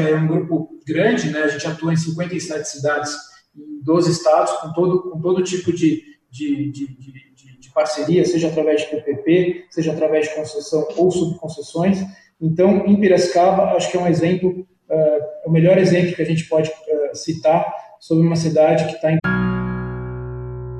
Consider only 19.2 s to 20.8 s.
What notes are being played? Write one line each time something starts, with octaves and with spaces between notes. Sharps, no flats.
B1 F6 G#6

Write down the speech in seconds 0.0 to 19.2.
é um grupo grande, né? A gente atua em 57 cidades, 12 estados, com todo com todo tipo de, de, de, de, de parceria, seja através de PPP, seja através de concessão ou subconcessões. Então, em Piracicaba, acho que é um exemplo, uh, o melhor exemplo que a gente pode uh, citar sobre uma cidade que está em